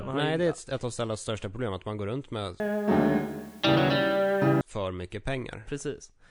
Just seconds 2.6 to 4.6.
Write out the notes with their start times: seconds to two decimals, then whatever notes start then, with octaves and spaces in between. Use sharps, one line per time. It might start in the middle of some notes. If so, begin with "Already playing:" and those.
Already playing: G#3
2.88 D#2 D3 F#3 A3
3.64 D#2 C#3 E3 G3
3.77 F#3
3.90 G3
4.42 C#3 E3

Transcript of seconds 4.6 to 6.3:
för mycket pengar. Precis.